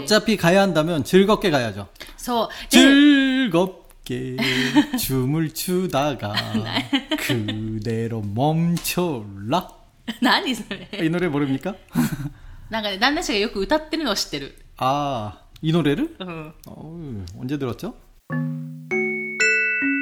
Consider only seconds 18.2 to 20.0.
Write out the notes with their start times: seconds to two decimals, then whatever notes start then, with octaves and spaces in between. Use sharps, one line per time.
18.30 D#3 B3
18.91 A3 F#4 C#7
19.40 A4 F#6 B6 E7
19.82 C#4